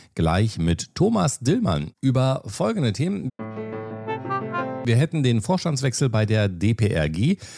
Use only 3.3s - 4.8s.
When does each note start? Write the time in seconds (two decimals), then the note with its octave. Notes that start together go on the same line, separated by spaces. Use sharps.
3.39 A2
3.56 A3
3.72 A2
3.91 A2
4.08 C3 A4
4.25 C3
4.30 G4
4.41 A3
4.53 F4
4.58 C4